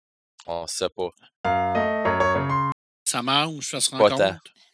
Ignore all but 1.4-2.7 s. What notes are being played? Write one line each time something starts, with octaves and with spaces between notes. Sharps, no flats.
F#2 F5
A3 D#5
F#2 C#5
C#5
C#3 C#5
C6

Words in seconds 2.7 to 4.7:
Ça mange, ça se rend Pas compte.